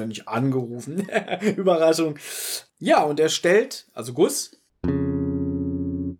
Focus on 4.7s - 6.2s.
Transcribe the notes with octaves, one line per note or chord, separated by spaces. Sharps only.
F2 C#3